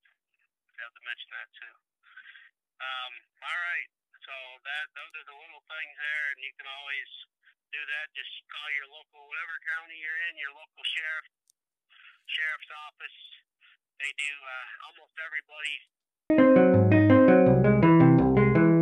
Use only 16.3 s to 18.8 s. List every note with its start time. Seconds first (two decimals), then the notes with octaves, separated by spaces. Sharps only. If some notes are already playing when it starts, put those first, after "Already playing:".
Already playing: D#4
16.38 C4
16.56 F#3
16.74 G#2
16.92 D#4
17.10 C4
17.28 F#3
17.46 C2
17.64 G#3
17.83 E3
18.00 C3
18.18 C2
18.37 G#3
18.55 E3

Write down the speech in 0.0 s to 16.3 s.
I have to mention that too. Um, all right. So that those are the little things there, and you can always do that. Just call your local, whatever county you're in, your local sheriff, sheriff's office. They do uh, almost everybody.